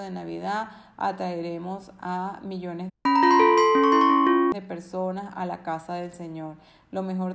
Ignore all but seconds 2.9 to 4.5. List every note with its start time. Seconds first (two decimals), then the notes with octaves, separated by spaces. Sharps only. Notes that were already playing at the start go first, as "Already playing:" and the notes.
3.05 C#4 B5
3.15 A#5
3.23 F4 B5
3.31 C6
3.40 A4
3.58 A4 C6
3.75 C#4
3.84 C#6
3.92 E4 C6
4.01 C#6
4.10 C#4
4.27 F4